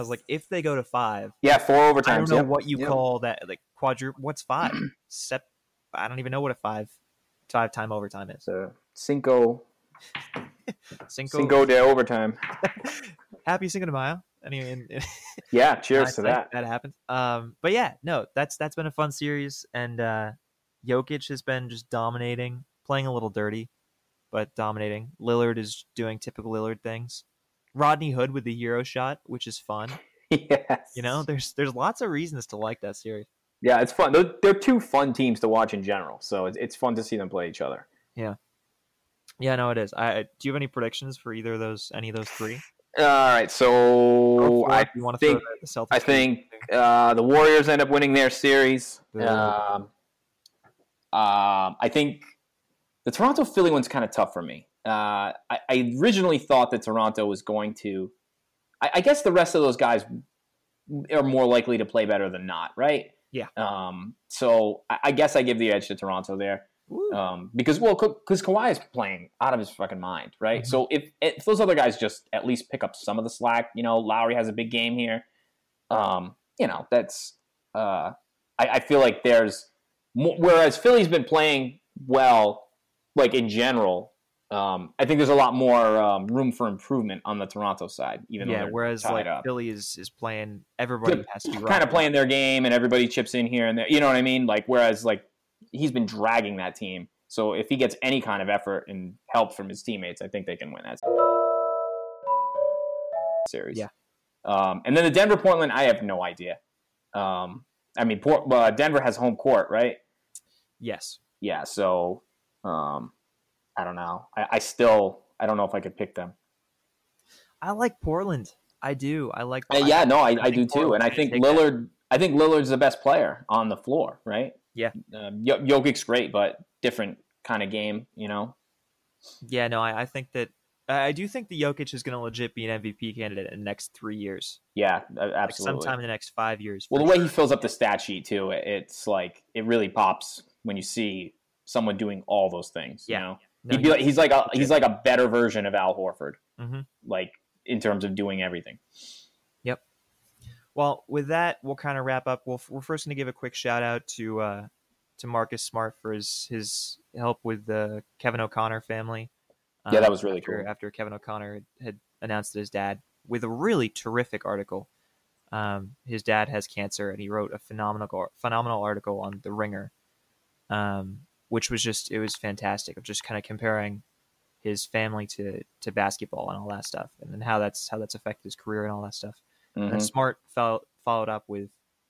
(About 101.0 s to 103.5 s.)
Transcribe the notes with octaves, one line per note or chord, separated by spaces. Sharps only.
F4 A#4 B4 C#5 D#5 F5
A#4 C#5 D5 E5 B5 E6
C#5 B5
C#5 D5
E5 G#5